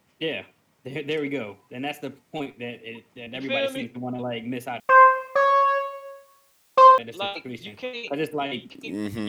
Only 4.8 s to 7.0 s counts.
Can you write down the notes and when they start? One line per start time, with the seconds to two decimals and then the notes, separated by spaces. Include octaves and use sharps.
4.89 C5
5.35 C#5
6.77 C5